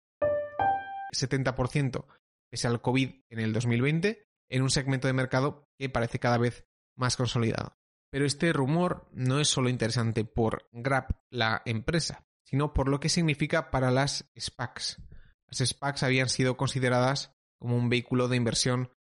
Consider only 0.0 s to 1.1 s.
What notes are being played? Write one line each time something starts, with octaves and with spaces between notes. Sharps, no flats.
D5
G5